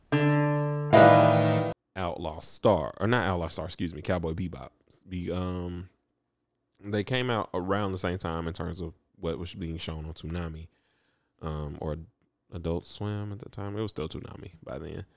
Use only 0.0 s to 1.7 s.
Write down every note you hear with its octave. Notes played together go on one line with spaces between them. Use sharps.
D3
A2 D#3 E3 G3 B4 D#5 F5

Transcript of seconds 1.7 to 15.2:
Outlaw Star or not Outlaw Star, excuse me, Cowboy Bebop. Be um, they came out around the same time in terms of what was being shown on Toonami, um, or Adult Swim at the time. It was still Toonami by then.